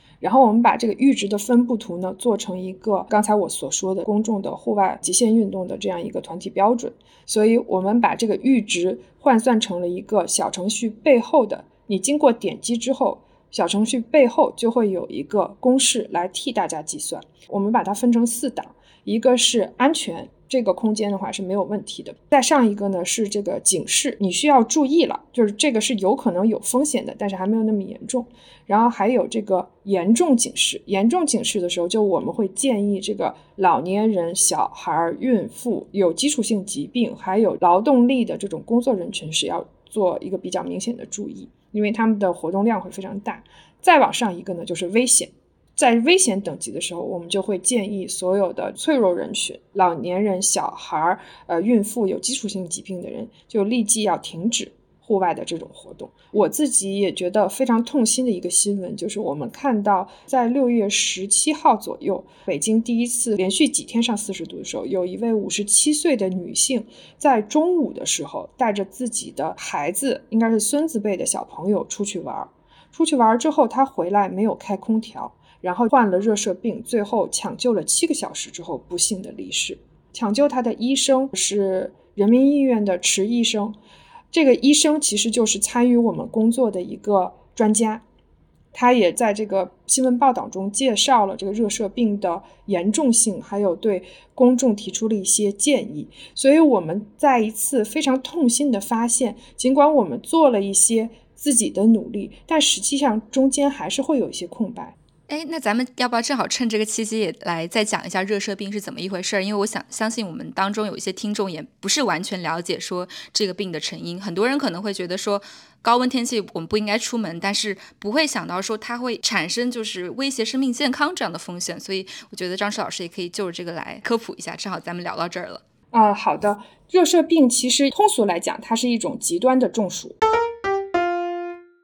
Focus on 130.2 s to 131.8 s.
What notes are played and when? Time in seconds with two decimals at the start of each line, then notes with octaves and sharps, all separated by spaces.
130.22 A4
130.33 A#4
130.64 G4
130.94 F4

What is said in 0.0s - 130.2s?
然后我们把这个阈值的分布图呢，做成一个刚才我所说的公众的户外极限运动的这样一个团体标准。所以我们把这个阈值换算成了一个小程序背后的。你经过点击之后，小程序背后就会有一个公式来替大家计算。我们把它分成四档，一个是安全，这个空间的话是没有问题的。再上一个呢是这个警示，你需要注意了，就是这个是有可能有风险的，但是还没有那么严重。然后还有这个严重警示，严重警示的时候，就我们会建议这个老年人、小孩、孕妇、有基础性疾病，还有劳动力的这种工作人群是要做一个比较明显的注意。因为他们的活动量会非常大，再往上一个呢就是危险，在危险等级的时候，我们就会建议所有的脆弱人群、老年人、小孩儿、呃孕妇、有基础性疾病的人，就立即要停止。户外的这种活动，我自己也觉得非常痛心的一个新闻，就是我们看到在六月十七号左右，北京第一次连续几天上四十度的时候，有一位五十七岁的女性在中午的时候带着自己的孩子，应该是孙子辈的小朋友出去玩。出去玩之后，她回来没有开空调，然后患了热射病，最后抢救了七个小时之后不幸的离世。抢救她的医生是人民医院的池医生。这个医生其实就是参与我们工作的一个专家，他也在这个新闻报道中介绍了这个热射病的严重性，还有对公众提出了一些建议。所以我们再一次非常痛心的发现，尽管我们做了一些自己的努力，但实际上中间还是会有一些空白。哎，那咱们要不要正好趁这个契机也来再讲一下热射病是怎么一回事儿？因为我想相信我们当中有一些听众也不是完全了解说这个病的成因。很多人可能会觉得说高温天气我们不应该出门，但是不会想到说它会产生就是威胁生命健康这样的风险。所以我觉得张石老师也可以就着这个来科普一下。正好咱们聊到这儿了。啊，好的。热射病其实通俗来讲，它是一种极端的中暑。